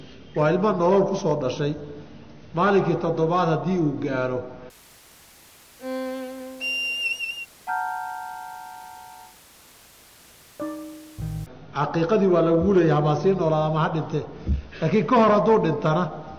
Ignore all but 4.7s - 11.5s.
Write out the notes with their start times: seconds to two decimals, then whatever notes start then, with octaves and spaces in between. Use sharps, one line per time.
5.81 C4
6.61 F7
7.67 F#5 A5 A#5 F6 G6
10.60 D#4 D5
11.18 A1 D#3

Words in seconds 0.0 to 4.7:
waa ilmo nolol ku soo dhashay. Maalinkii toddobaad haddii uu gaaro